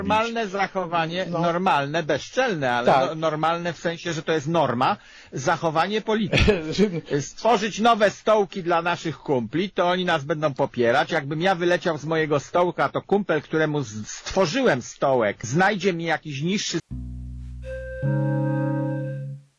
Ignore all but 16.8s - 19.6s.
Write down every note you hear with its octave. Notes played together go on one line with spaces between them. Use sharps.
B1 B3
C5
C#3 G#3 C#4 D#4